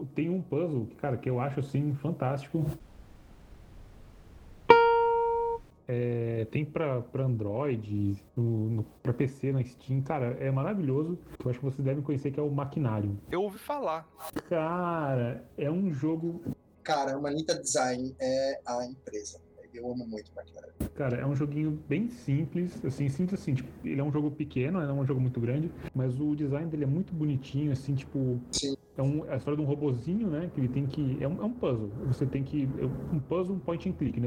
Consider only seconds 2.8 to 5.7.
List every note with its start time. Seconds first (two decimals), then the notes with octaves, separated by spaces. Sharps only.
4.70 A#4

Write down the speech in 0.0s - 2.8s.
tem um puzzle, cara, que eu acho assim fantástico.